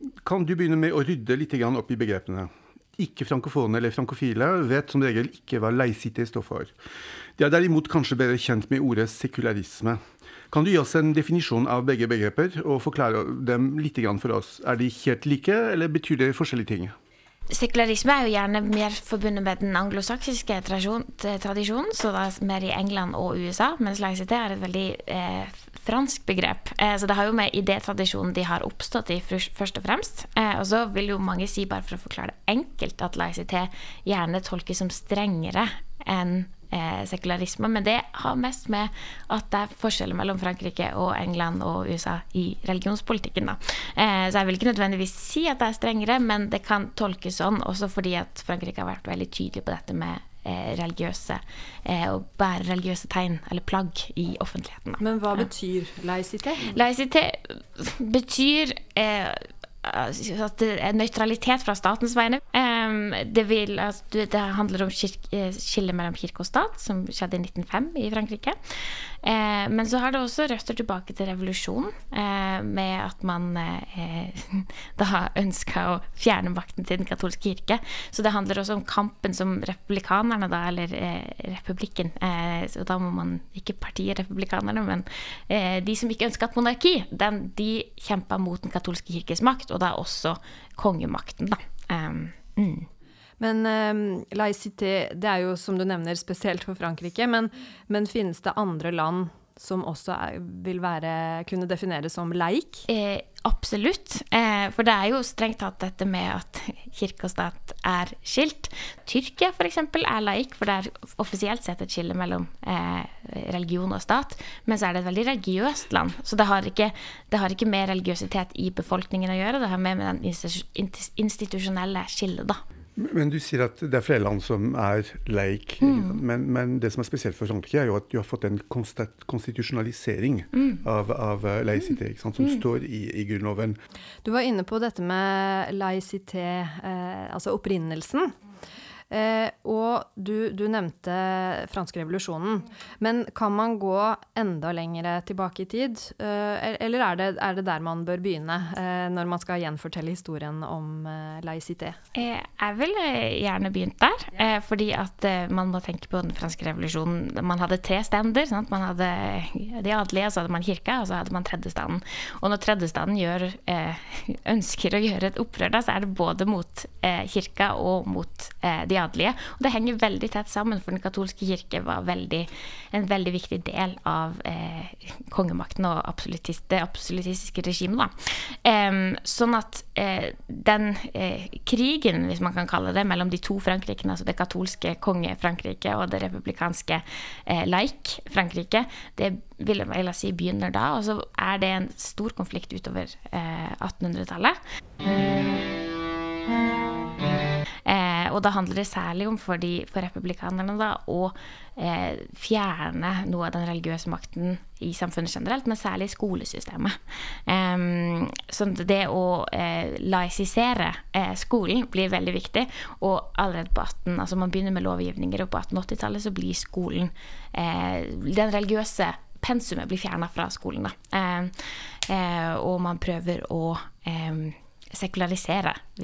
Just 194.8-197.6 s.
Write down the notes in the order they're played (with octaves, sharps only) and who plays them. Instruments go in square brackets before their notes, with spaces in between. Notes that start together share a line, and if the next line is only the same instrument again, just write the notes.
[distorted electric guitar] D3 [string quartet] G3
[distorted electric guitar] C#3
C#3
E3
[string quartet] A#3
[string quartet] D3 [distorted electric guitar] F#3
[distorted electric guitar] G3